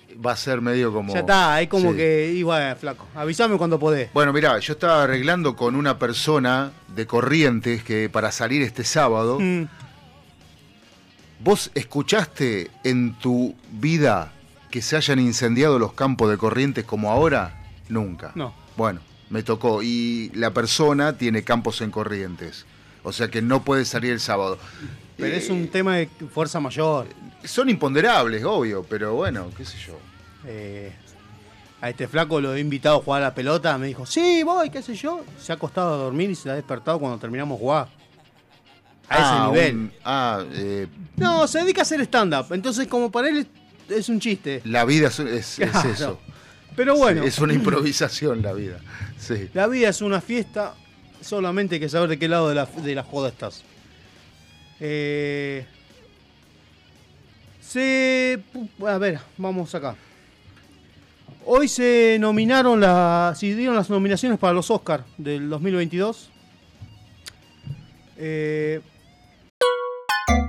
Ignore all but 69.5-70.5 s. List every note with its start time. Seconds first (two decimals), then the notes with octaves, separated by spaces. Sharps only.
69.61 B4 B5 C#6 F6
70.09 G#5 C6 F#6 A6
70.27 D2 B3 F5 D6 B6 C7